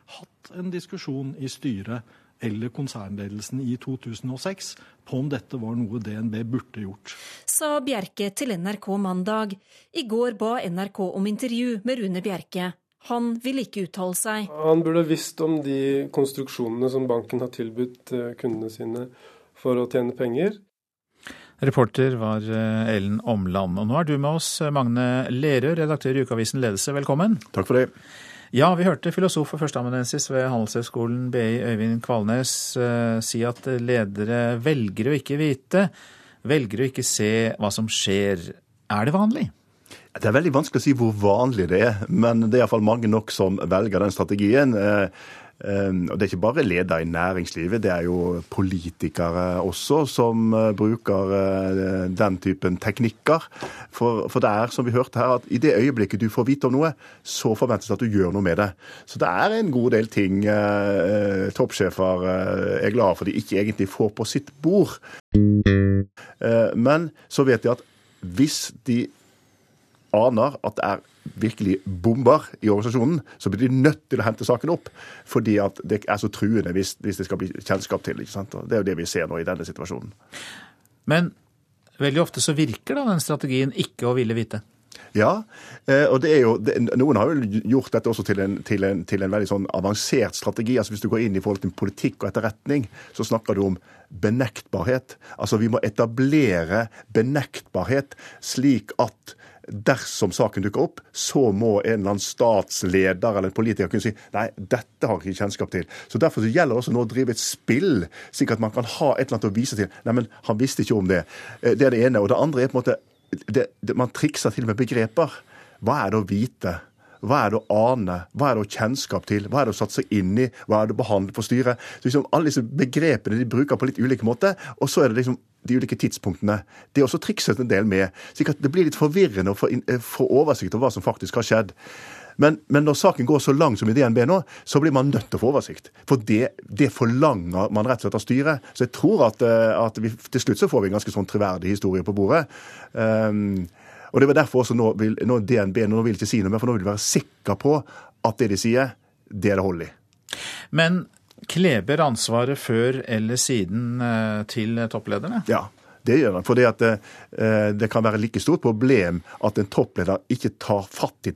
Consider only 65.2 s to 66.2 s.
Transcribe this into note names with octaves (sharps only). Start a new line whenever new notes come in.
G#2
G2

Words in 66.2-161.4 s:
Eh, men så vet de at hvis de aner at det er virkelig bomber i organisasjonen, så blir de nødt til å hente saken opp. Fordi at det er så truende hvis, hvis det skal bli kjennskap til. ikke sant? Og det er jo det vi ser nå i denne situasjonen. Men veldig ofte så virker da den strategien ikke å ville vite. Ja, eh, og det er jo, noen har jo gjort dette også til en, til en, til en veldig sånn avansert strategi. altså Hvis du går inn i forhold til politikk og etterretning, så snakker du om benektbarhet. Altså Vi må etablere benektbarhet slik at dersom saken dukker opp, så må en eller annen statsleder eller en politiker kunne si nei, dette har jeg ikke kjennskap til. Så Derfor så gjelder det også nå å drive et spill, slik at man kan ha et eller annet å vise til. Nei, men han visste ikke om det. Eh, det er det ene. Og det andre er på en måte det, det, Man trikser til med begreper. Hva er det å vite? Hva er det å ane? Hva er det å kjennskap til? Hva er det å satse inn i? Hva er det å behandle for styret? Så liksom Alle disse begrepene de bruker på litt ulike måter. Og så er det liksom de ulike tidspunktene. Det er også trikset en del med. slik at det blir litt forvirrende å få, eh, oversikt over hva som faktisk har skjedd. Men, men, når saken går så langt som i DNB nå, så blir man nødt til å få oversikt. For det, det forlanger man rett og slett av styret. Så jeg tror at, eh, at vi, til slutt så får vi en ganske sånn troverdig historie på bordet. Um, og det var derfor også nå vil nå DNB nå vil ikke si noe mer, for nå vil de være sikre på at det de sier, det er det hold i. Men Kleber ansvaret før eller siden eh, til topplederne? Ja, det gjør han. For eh, det kan være like stort problem at en toppleder ikke tar fatt i